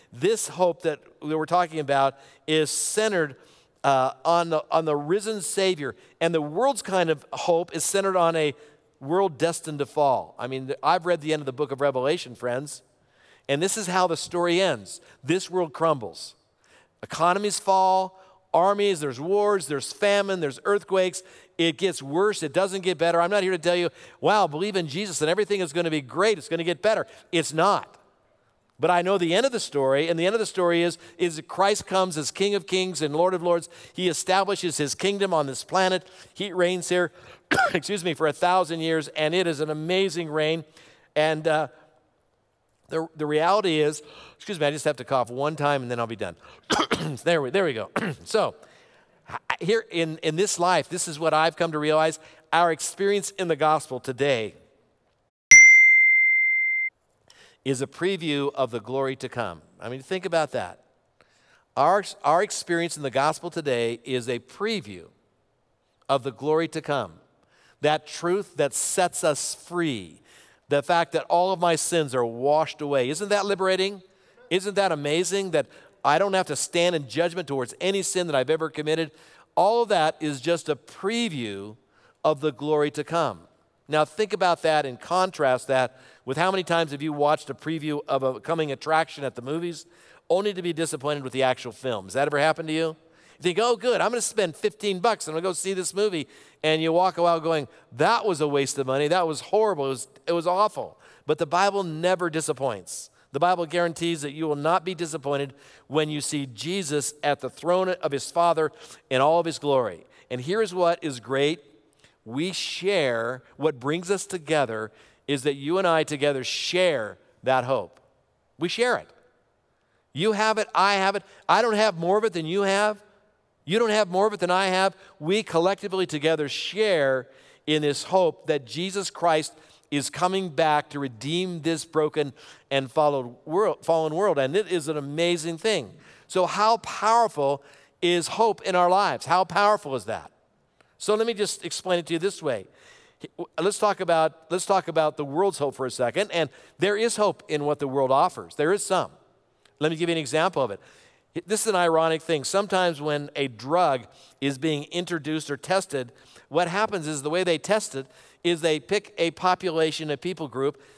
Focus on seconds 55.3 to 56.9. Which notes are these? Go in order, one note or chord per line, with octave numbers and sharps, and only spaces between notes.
C7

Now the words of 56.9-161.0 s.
is a preview of the glory to come. I mean, think about that. Our, our experience in the gospel today is a preview of the glory to come. That truth that sets us free. The fact that all of my sins are washed away. Isn't that liberating? Isn't that amazing that I don't have to stand in judgment towards any sin that I've ever committed? All of that is just a preview of the glory to come. Now, think about that and contrast that with how many times have you watched a preview of a coming attraction at the movies only to be disappointed with the actual film? Has that ever happened to you? You think, oh, good, I'm going to spend 15 bucks and I'm going to go see this movie. And you walk away going, that was a waste of money. That was horrible. It was, it was awful. But the Bible never disappoints. The Bible guarantees that you will not be disappointed when you see Jesus at the throne of his Father in all of his glory. And here's what is great we share, what brings us together is that you and I together share that hope. We share it. You have it, I have it. I don't have more of it than you have. You don't have more of it than I have. We collectively together share in this hope that Jesus Christ is coming back to redeem this broken and fallen world. And it is an amazing thing. So, how powerful is hope in our lives? How powerful is that? So, let me just explain it to you this way. Let's talk about, let's talk about the world's hope for a second. And there is hope in what the world offers, there is some. Let me give you an example of it. This is an ironic thing. Sometimes when a drug is being introduced or tested, what happens is the way they test it is they pick a population, a people group,